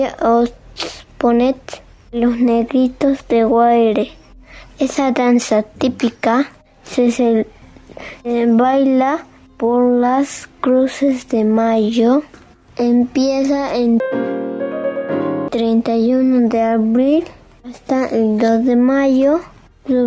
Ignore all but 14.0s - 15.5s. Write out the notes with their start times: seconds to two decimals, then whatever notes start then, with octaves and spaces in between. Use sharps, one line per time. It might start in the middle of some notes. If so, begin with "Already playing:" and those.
Already playing: C5
14.11 A#2 G3 A#3 C#4
14.60 C#5
14.72 D#5
14.84 C#5
14.96 C#5
15.08 G#2 D#3 G3 C#4 F4 C#5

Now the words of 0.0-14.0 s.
a exponer los negritos de Guaire. Esa danza típica se, se baila por las cruces de mayo. Empieza en